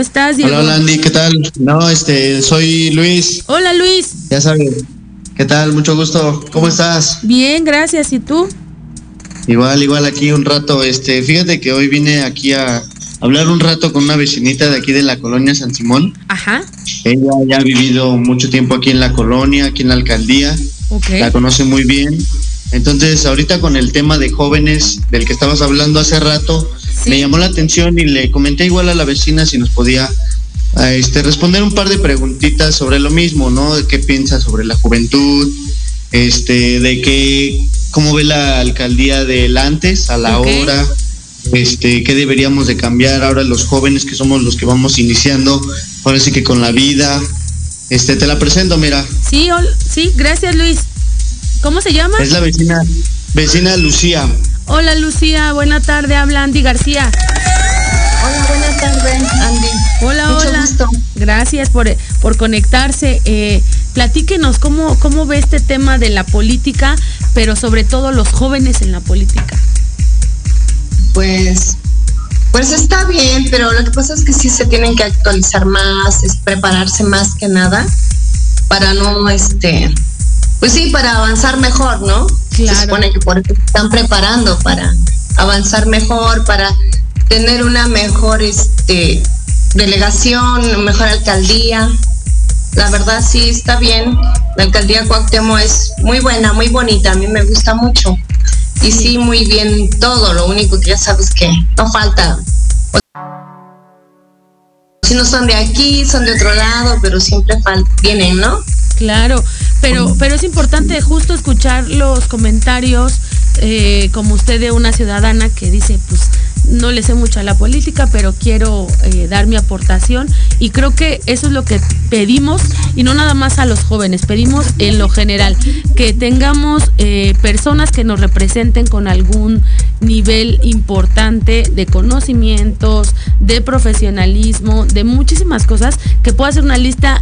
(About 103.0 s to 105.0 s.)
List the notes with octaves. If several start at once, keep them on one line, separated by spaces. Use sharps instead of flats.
D3 F#3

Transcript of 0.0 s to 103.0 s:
estás, Diego? Hola, hola Andy, ¿qué tal? No, este, soy Luis, Hola, Luis. ya sabes. ¿Qué tal? Mucho gusto. ¿Cómo estás? Bien, gracias. ¿Y tú? Igual, igual aquí un rato. Este, fíjate que hoy vine aquí a hablar un rato con una vecinita de aquí de la colonia San Simón. Ajá. Ella ya ha vivido mucho tiempo aquí en la colonia, aquí en la alcaldía. Ok. La conoce muy bien. Entonces, ahorita con el tema de jóvenes del que estabas hablando hace rato, me llamó la atención y le comenté igual a la vecina si nos podía a, este, responder un par de preguntitas sobre lo mismo, ¿no? De qué piensa sobre la juventud, este, de qué, cómo ve la alcaldía del antes a la hora, este, qué deberíamos de cambiar ahora los jóvenes que somos los que vamos iniciando, ahora sí que con la vida. Este, te la presento, mira. Sí, sí, gracias, Luis. ¿Cómo se llama? Es la vecina, vecina Lucía. Hola, Lucía. Buena tarde. Habla Andy García. Hola, buenas tardes, Andy. Hola, Mucho hola. gusto. Gracias por, por conectarse. Eh, platíquenos cómo, cómo ve este tema de la política, pero sobre todo los jóvenes en la política. Pues, Pues está bien, pero lo que pasa es que sí se tienen que actualizar más, es prepararse más que nada para no, este, pues sí, para avanzar mejor, ¿no? Se supone que por están preparando para avanzar mejor, para tener una mejor, este, delegación, una mejor alcaldía. La verdad sí está bien. La alcaldía Cuauhtémoc es muy buena, muy bonita, a mí me gusta mucho y sí, muy bien todo, lo único que ya sabes que no falta. O